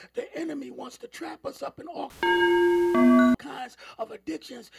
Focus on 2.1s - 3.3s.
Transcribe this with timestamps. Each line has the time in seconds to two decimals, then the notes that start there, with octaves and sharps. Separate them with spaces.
2.23 F4
2.95 B3
3.19 F#6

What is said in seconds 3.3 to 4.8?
kinds of addictions